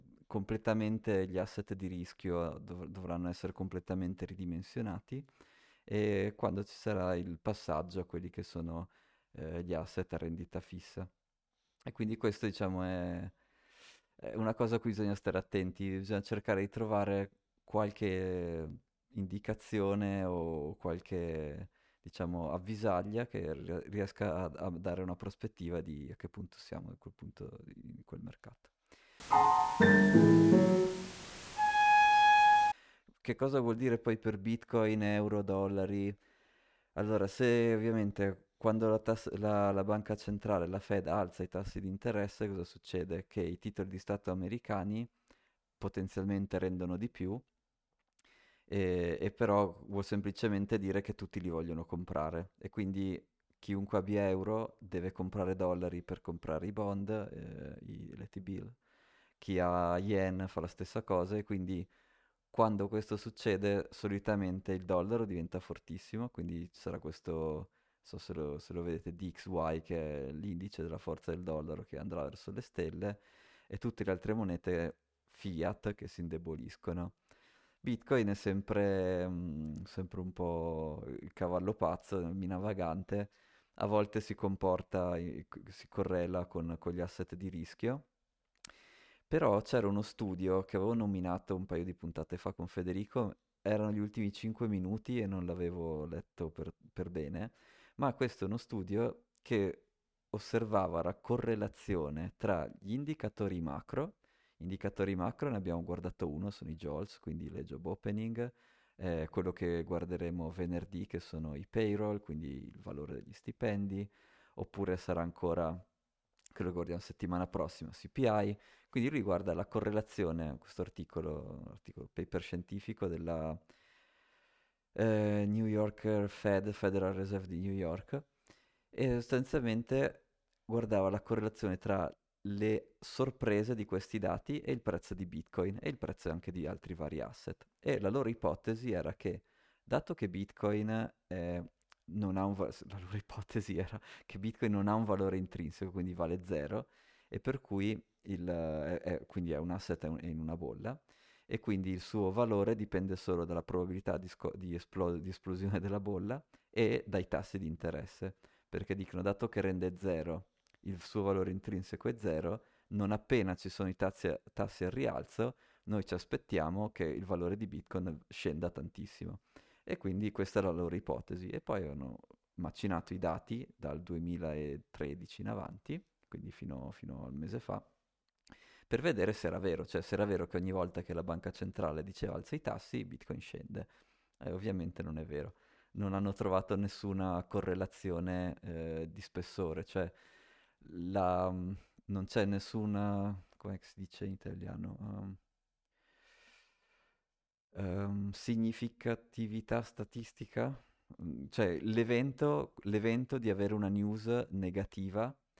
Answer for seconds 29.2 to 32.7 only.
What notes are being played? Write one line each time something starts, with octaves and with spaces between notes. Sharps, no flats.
F#5 A5 A#5 C6 D#6
G1 A#4 G6 A6
A2 E3 G#3
F#3
G#5